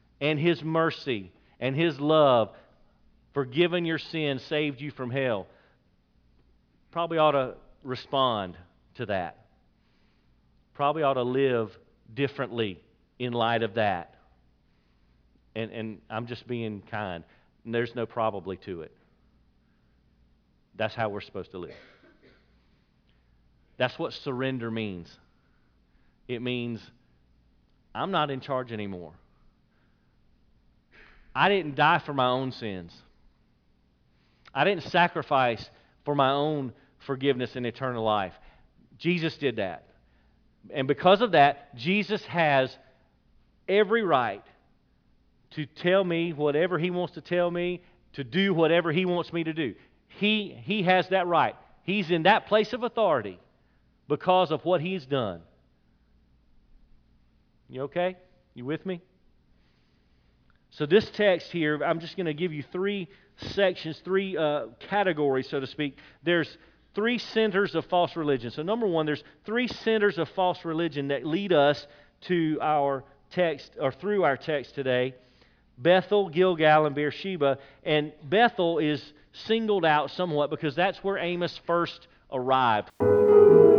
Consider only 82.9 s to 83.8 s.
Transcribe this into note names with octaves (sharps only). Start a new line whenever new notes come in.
G#2 G#4 B4
G#4
G4 A#4
E3 A#3
E4